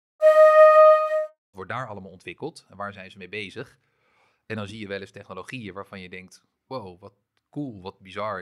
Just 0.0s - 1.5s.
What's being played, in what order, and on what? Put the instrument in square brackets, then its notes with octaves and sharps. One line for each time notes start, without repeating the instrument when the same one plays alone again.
[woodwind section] D#5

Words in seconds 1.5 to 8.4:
wordt daar allemaal ontwikkeld en waar zijn ze mee bezig. En dan zie je wel eens technologieën waarvan je denkt, wow, wat cool, wat bizar.